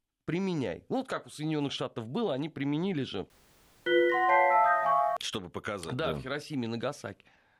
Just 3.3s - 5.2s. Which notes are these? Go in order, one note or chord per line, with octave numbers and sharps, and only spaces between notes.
F4 B4 F#6 B6 G7
F#5 C6 A#6
C#5 F5 A5 G6 B6 C7
E5 F5 A5 E6
D#6 G6 A#6
E5 F5 G#5 C#6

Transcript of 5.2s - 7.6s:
Чтобы показать. Да, да. в Хиросиме и Нагасаки.